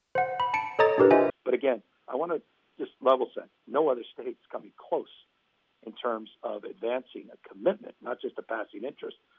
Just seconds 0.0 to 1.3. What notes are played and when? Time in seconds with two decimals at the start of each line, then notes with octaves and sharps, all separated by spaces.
0.15 C5 F#5
0.40 B5
0.54 A5 C#7 D7
0.79 A4 C#5 D#5 A#5 D#6 A6
0.98 D4 E4 G4 A#4 B4
1.11 F4 C5 D#5 E5 G#5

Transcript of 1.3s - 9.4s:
But again, I want to just level set. No other state's coming close in terms of advancing a commitment, not just a passing interest